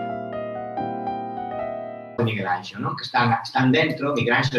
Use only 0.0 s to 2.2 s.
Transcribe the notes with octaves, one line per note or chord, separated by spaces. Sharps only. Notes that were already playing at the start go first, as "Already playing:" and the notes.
Already playing: A#2 G3 C4 E4 F5
E5
D#5
F#5
A#2 G3 C4 E4 G5
G5
F#5
D#5
E5